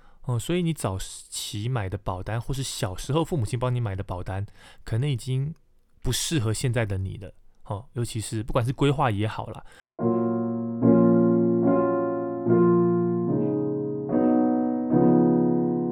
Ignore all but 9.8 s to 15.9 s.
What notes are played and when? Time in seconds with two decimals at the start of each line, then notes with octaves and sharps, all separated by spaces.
9.99 A#2 F#3 A#3 F4
10.81 A#2 F3 A#3 C#4 F4
11.63 F#3 C#4 F4
12.45 A#2 F3 A#3 F4
13.27 C#3 G#3 D#4
14.09 F#3 B3 D#4
14.90 C#3 F3 B3 D#4